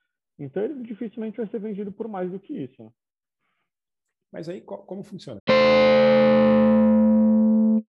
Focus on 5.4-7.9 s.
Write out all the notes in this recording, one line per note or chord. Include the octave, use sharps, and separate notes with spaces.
A3 C5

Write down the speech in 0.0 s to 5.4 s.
Então, ele dificilmente vai ser vendido por mais do que isso. Né? Mas aí, como funciona?